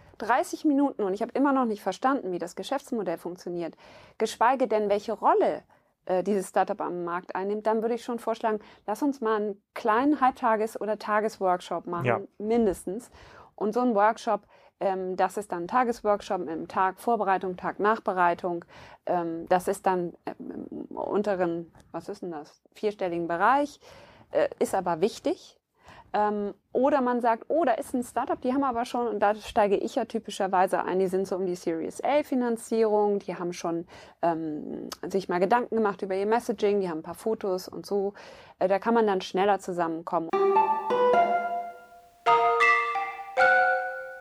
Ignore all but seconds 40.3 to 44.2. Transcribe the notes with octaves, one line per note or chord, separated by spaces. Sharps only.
G4
A5
B4
F5
A#4 F5 A#5 D#6
D6 B6 C7 E7
G5
C5 F#5 G5 F6 F#6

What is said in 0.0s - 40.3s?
30 Minuten und ich habe immer noch nicht verstanden, wie das Geschäftsmodell funktioniert, geschweige denn, welche Rolle äh, dieses Startup am Markt einnimmt, dann würde ich schon vorschlagen, lass uns mal einen kleinen Halbtages- oder Tagesworkshop machen, ja. mindestens. Und so ein Workshop, ähm, das ist dann ein Tagesworkshop im Tag Vorbereitung, Tag Nachbereitung. Ähm, das ist dann ähm, im unteren, was ist denn das, vierstelligen Bereich äh, ist aber wichtig. Ähm, oder man sagt, oh, da ist ein Startup, die haben aber schon, und da steige ich ja typischerweise ein, die sind so um die Series A Finanzierung, die haben schon ähm, sich mal Gedanken gemacht über ihr Messaging, die haben ein paar Fotos und so. Äh, da kann man dann schneller zusammenkommen.